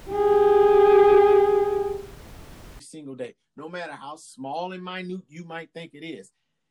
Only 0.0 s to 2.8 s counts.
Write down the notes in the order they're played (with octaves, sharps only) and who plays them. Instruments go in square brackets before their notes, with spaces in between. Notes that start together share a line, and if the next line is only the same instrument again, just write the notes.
[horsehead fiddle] G4 G#4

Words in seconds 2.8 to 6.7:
single day, no matter how small and minute you might think it is.